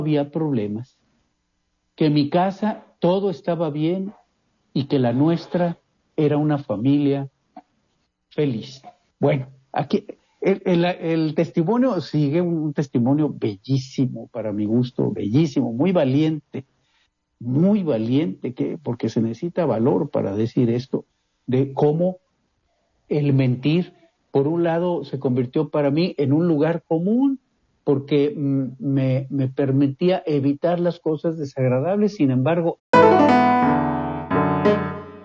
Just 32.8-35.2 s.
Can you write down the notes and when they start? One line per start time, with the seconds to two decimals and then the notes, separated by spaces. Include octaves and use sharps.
32.93 G#2 E3 B4
33.02 A4
33.11 F#4
33.19 D4
33.28 B3
33.62 E2 D3
34.31 F#2 D3
34.65 G#3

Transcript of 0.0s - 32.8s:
había problemas, que en mi casa todo estaba bien y que la nuestra era una familia feliz. Bueno, aquí el, testimonio sigue un, testimonio bellísimo para mi gusto, bellísimo, muy valiente, muy valiente, que, porque se necesita valor para decir esto, de cómo el mentir, por un lado, se convirtió para mí en un lugar común, porque mm, me, me, permitía evitar las cosas desagradables. Sin embargo,